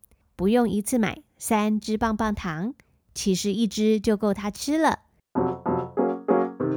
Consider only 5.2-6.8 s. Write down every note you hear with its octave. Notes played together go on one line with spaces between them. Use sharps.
F2 C3 F#3
F2 C3 F#3
F#3 A#3 C#4 G#4
F#3 A#3 C#4 G#4
C3 D#3